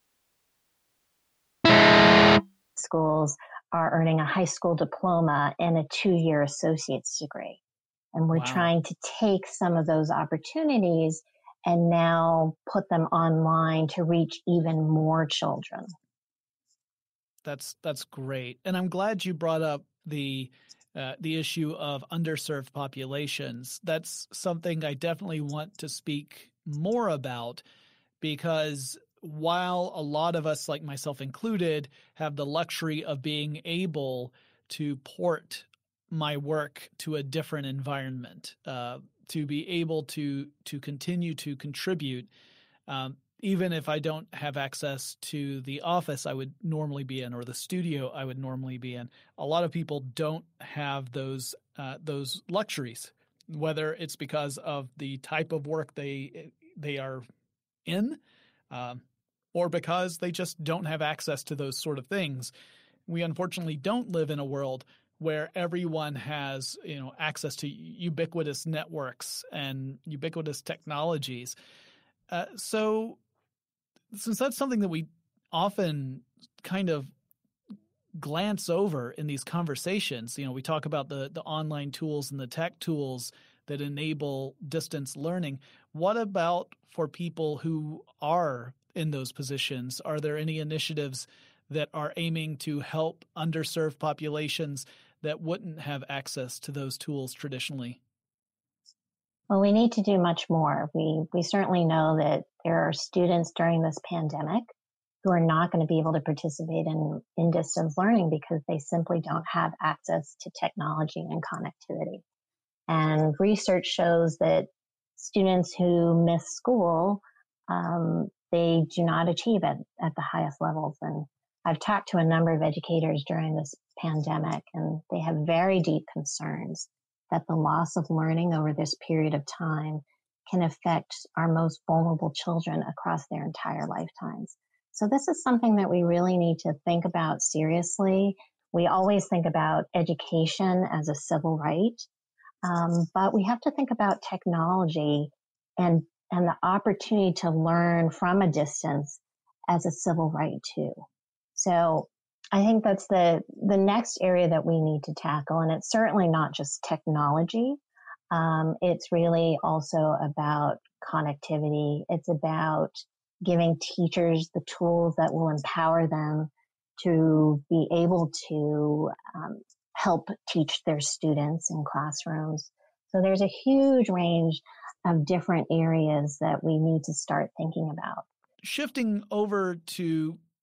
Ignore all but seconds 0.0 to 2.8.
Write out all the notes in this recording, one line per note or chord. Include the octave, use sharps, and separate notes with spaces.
G#3 E4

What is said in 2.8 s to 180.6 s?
schools are earning a high school diploma and a two year associate's degree. And we're wow. trying to take some of those opportunities and now put them online to reach even more children. That's that's great, and I'm glad you brought up the uh, the issue of underserved populations. That's something I definitely want to speak more about because while a lot of us, like myself included, have the luxury of being able to port my work to a different environment, uh, to be able to to continue to contribute. Um, even if I don't have access to the office I would normally be in or the studio I would normally be in, a lot of people don't have those uh, those luxuries. Whether it's because of the type of work they they are in, um, or because they just don't have access to those sort of things. We unfortunately don't live in a world where everyone has you know access to ubiquitous networks and ubiquitous technologies. Uh, so, since that's something that we often kind of glance over in these conversations, you know, we talk about the the online tools and the tech tools that enable distance learning. What about for people who are in those positions? Are there any initiatives that are aiming to help underserved populations that wouldn't have access to those tools traditionally? Well, we need to do much more. We, we certainly know that there are students during this pandemic who are not going to be able to participate in, in distance learning because they simply don't have access to technology and connectivity. And research shows that students who miss school, um, they do not achieve it at the highest levels. And I've talked to a number of educators during this pandemic, and they have very deep concerns that the loss of learning over this period of time can affect our most vulnerable children across their entire lifetimes. So this is something that we really need to think about seriously. We always think about education as a civil right, um, but we have to think about technology and and the opportunity to learn from a distance as a civil right too. So I think that's the, the next area that we need to tackle. And it's certainly not just technology. Um, it's really also about connectivity. It's about giving teachers the tools that will empower them to be able to um, help teach their students in classrooms. So there's a huge range of different areas that we need to start thinking about. Shifting over to